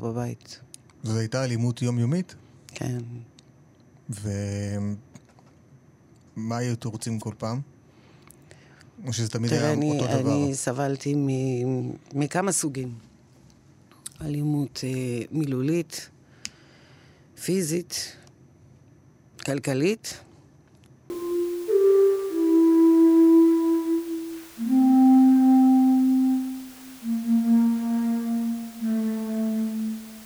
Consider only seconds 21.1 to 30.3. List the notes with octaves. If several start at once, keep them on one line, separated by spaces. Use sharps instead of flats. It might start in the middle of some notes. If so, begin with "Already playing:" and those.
Already playing: F4
A4
G4
E4
A#3
C4
A#3
A#3
A#3
A3